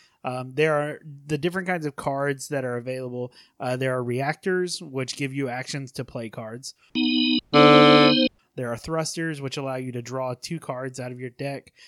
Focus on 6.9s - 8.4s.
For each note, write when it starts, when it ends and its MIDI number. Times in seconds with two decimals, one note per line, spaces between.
6.95 7.39 59
6.95 7.39 63
7.54 8.08 50
7.54 8.27 59
7.54 8.27 63
7.54 8.27 72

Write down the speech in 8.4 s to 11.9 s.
There are thrusters, which allow you to draw two cards out of your deck.